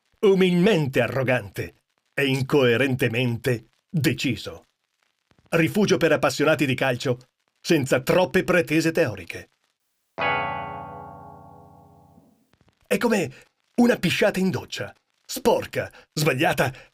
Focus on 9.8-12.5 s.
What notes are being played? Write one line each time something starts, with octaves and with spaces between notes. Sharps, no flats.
E2 G2 C#3 B4 C#5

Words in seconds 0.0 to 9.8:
umilmente arrogante e incoerentemente deciso. Rifugio per appassionati di calcio senza troppe pretese teoriche.